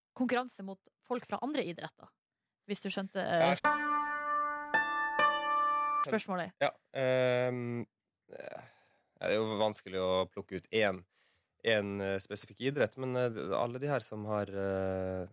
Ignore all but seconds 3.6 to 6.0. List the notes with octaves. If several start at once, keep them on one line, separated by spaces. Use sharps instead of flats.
D4
A5
D5